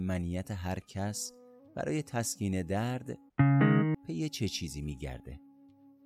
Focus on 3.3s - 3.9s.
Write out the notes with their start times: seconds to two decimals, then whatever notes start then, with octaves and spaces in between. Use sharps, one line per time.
3.39 C#3
3.61 D#3 G#3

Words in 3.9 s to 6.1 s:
پی چه چیزی میگرده